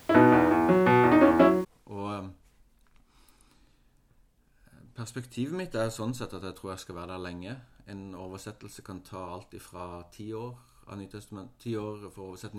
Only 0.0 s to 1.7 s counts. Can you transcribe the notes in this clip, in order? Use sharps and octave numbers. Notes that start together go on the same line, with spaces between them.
E4
B2 B3 D#4
E2
E2
F#3
B2
E2
D#4
E2 C#4
F#3 C#4 E4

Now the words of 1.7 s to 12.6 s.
Og um, perspektivet mitt er sånn sett at jeg tror jeg skal være der lenge. En oversettelse kan ta alt ifra ti år av Nytestament, 10 år for å oversette